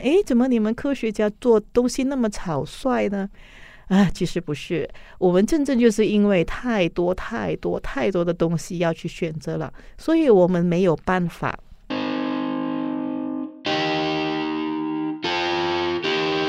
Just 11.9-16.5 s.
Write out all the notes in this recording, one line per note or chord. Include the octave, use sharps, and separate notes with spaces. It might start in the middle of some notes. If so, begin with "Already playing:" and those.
Already playing: C4 D#4
D#4 G4
F4 A4
D#4 G4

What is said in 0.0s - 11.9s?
诶，怎么你们科学家做东西那么草率呢？啊，其实不是，我们真正就是因为太多太多太多的东西要去选择了，所以我们没有办法，